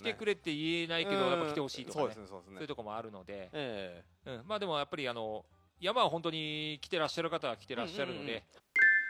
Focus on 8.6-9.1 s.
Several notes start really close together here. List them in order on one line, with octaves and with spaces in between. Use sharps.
C7 G6 A6